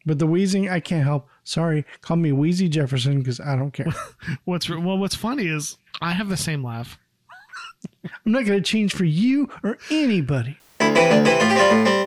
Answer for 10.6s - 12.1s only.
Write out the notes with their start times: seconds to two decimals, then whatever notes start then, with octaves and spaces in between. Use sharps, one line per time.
10.80 D2 E4
10.95 C3 E3 E4
11.10 D2 D4
11.25 C3 E3 E4
11.40 A2 F4
11.50 G4
11.56 G3 C4 F4
11.70 A2
11.85 G3 C4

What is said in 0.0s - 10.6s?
But the wheezing, I can't help. Sorry, call me Wheezy Jefferson because I don't care. What's well, what's funny is I have the same laugh. I'm not going to change for you or anybody.